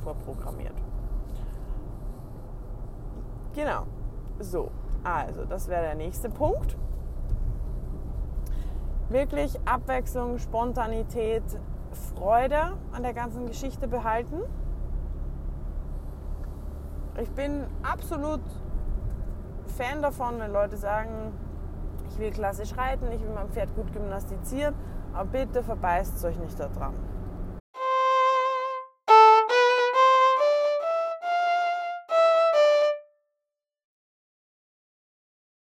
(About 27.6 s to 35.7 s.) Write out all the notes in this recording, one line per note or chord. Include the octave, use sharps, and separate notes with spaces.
C5
A4
B4
C5
D5
E5
F5
E5
D5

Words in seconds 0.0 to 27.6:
vorprogrammiert. Genau. So, also das wäre der nächste Punkt. Wirklich Abwechslung, Spontanität, Freude an der ganzen Geschichte behalten. Ich bin absolut Fan davon, wenn Leute sagen, ich will klassisch reiten, ich will mein Pferd gut gymnastizieren, aber bitte verbeißt euch nicht daran.